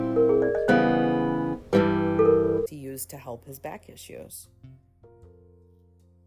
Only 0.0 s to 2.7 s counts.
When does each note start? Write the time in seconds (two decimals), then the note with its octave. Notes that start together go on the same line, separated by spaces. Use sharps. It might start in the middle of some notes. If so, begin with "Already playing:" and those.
Already playing: A#2 G3 C4 E4
0.16 A#4
0.29 G#4
0.42 D5
0.55 D#5
0.68 C#3 E3 G3 B3 C5
1.73 G2 E3 G3 B4
2.19 A4
2.25 A#4